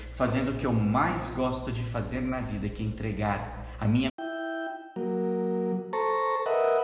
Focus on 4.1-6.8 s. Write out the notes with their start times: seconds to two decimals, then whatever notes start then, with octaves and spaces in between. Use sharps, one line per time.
4.18 E4 G5
4.96 F#3 A#3
5.93 A4 C5 A5 A#5 C#6
6.46 A#4 B4 D#5 E5 F#5